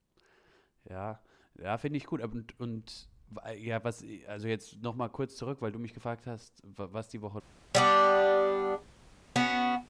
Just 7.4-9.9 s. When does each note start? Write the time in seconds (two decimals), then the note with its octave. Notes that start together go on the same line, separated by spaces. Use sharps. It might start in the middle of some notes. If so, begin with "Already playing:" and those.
7.75 G3 B3 D4
9.36 B3 C#4 F#4